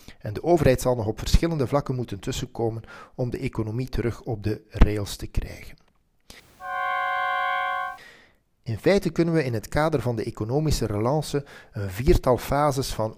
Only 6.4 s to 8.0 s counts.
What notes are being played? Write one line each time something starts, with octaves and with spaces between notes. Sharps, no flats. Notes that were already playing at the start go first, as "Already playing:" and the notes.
C#5 F#5 G5 C6 C#6